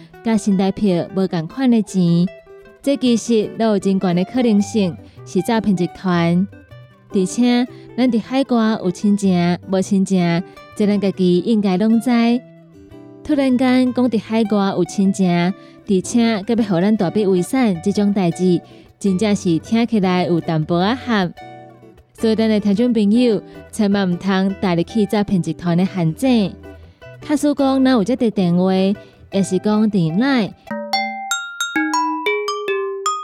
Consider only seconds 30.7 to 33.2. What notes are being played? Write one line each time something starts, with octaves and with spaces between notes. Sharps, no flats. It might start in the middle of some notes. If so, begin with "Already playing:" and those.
A3
G5
F6
F6
D#4
B5
G#4
D6
G4
D#6